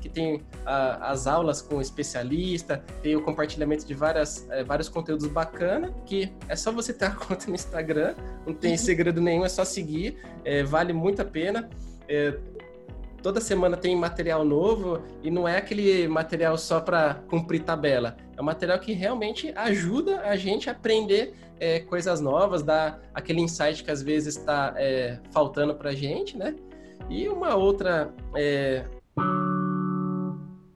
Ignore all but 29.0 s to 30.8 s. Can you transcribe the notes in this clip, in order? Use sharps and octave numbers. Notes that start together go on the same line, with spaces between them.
D3 F#3